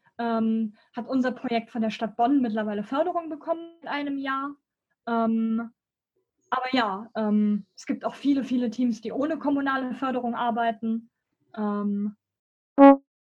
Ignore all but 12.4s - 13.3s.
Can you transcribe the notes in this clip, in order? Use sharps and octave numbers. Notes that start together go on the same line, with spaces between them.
C#4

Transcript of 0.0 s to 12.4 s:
ähm, hat unser Projekt von der Stadt Bonn mittlerweile Förderung bekommen in einem Jahr. Ähm, aber ja, ähm, es gibt auch viele, viele Teams, die ohne kommunale Förderung arbeiten. Ähm,